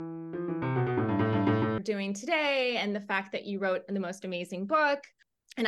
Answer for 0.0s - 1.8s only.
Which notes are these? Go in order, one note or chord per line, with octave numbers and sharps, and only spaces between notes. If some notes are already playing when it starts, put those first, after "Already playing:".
Already playing: E3
F3
E3
C3
B2
B2
A2
G2
A2
G2
A2
A2